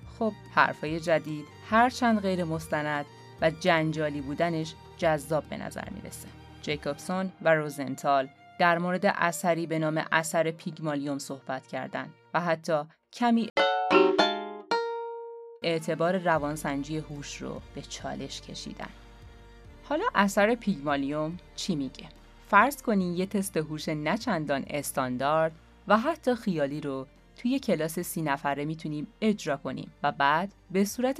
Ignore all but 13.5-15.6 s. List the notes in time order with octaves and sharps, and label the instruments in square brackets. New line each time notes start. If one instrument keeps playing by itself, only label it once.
[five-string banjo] A4 F#5 [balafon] C#5
[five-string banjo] F#3 C4 [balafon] D#4 F#4 G4
[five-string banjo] G#3 F5 A5
A#4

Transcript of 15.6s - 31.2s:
اعتبار روانسنجی هوش رو به چالش کشیدن. حالا اثر پیگمالیوم چی میگه؟ فرض کنین یه تست هوش نچندان استاندارد و حتی خیالی رو توی کلاس سی نفره می‌تونیم اجرا کنیم و بعد به صورت